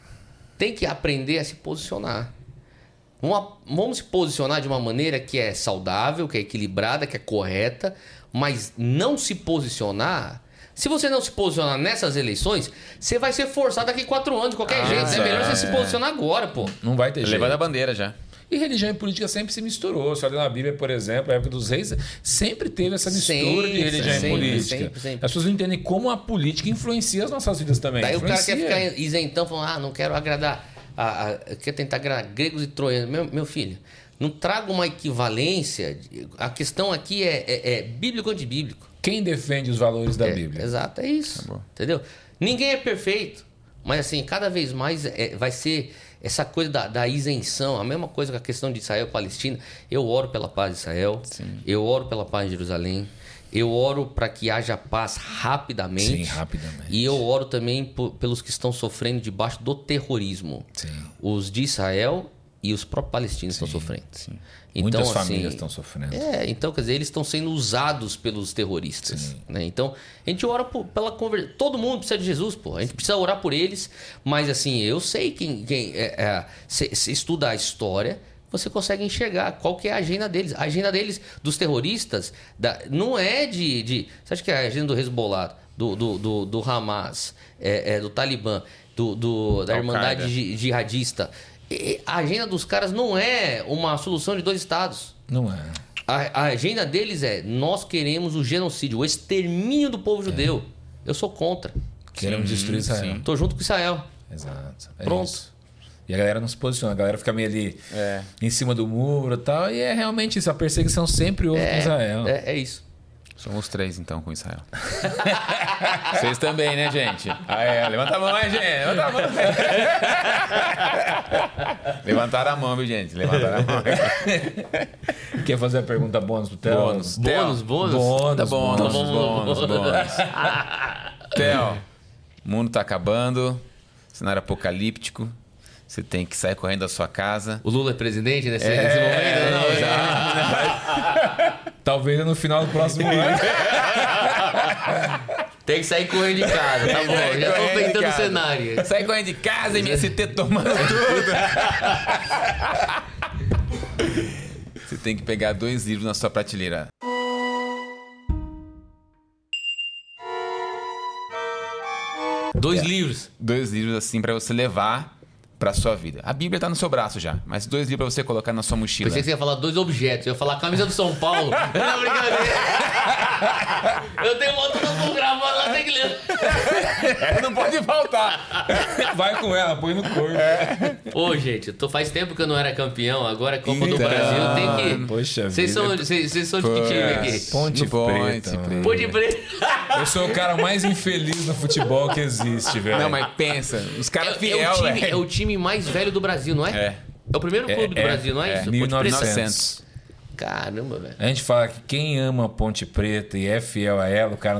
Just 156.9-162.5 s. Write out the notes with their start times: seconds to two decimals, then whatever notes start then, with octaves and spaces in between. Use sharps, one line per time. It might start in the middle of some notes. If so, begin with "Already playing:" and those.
157.04 B3 B5
158.29 D#4
159.53 F7
160.22 F#4 A4 A#4 F5 B5
160.78 B5
161.31 A#4 E5 D6 G6
161.81 G5 G#5 C#6 D6 A6
162.17 D#4 B4 A5 C#6